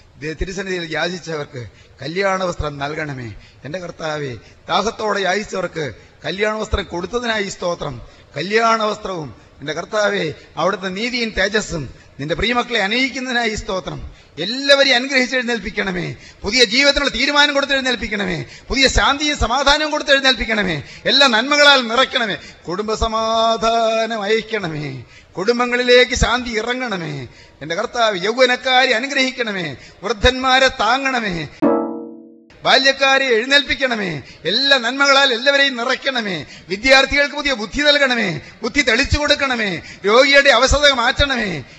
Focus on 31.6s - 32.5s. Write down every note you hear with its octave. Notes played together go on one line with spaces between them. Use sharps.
A#3 C#4 D4 E4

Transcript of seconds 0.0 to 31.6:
തിരുസന്നിധിയിൽ യാചിച്ചവർക്ക് കല്യാണ വസ്ത്രം നൽകണമേ. എന്റെ കർത്താവേ ദാഹത്തോടെ യാചിച്ചവർക്ക് കല്യാണ വസ്ത്രം കൊടുത്തതിനായി സ്തോത്രം. കല്യാണ വസ്ത്രവും എന്റെ കർത്താവേ അവിടുത്തെ നീതിയും തേജസ്സും നിന്റെ പ്രിയമക്കളെ അനയിക്കുന്നതിനായി സ്തോത്രം. എല്ലാവരെയും അനുഗ്രഹിച്ച് എഴുന്നേൽപ്പിക്കണമേ പുതിയ ജീവിതത്തിനുള്ള തീരുമാനം കൊടുത്ത് എഴുന്നേൽപ്പിക്കണമേ പുതിയ ശാന്തിയും സമാധാനവും കൊടുത്ത് എഴുന്നേൽപ്പിക്കണമേ എല്ലാ നന്മകളാൽ നിറയ്ക്കണമേ. കുടുംബ സമാധാനം അയക്കണമേ കുടുംബങ്ങളിലേക്ക് ശാന്തി ഇറങ്ങണമേ. എന്റെ കർത്താവ് യൗവനക്കാരെ അനുഗ്രഹിക്കണമേ. വൃദ്ധന്മാരെ താങ്ങണമേ.